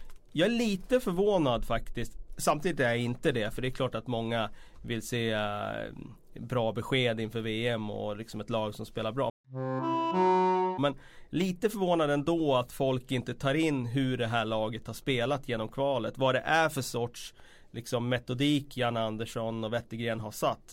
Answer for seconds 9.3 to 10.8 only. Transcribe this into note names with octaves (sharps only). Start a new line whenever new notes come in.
C3
E4
F#3